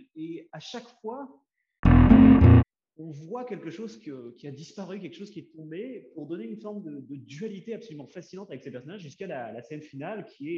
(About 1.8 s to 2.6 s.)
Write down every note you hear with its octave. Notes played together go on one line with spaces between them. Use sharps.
E1
G1 A3 C4
F2 A#2